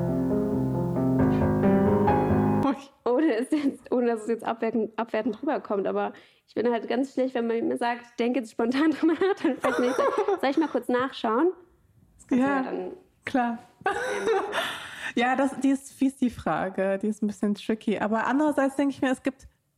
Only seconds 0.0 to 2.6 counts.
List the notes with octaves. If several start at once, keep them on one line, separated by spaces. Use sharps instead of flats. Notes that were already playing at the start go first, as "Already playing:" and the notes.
Already playing: C2 F3
C3
G#3
C2
F3
C3
G#1
G#1
G3
G#2
G#1 G#5
G#1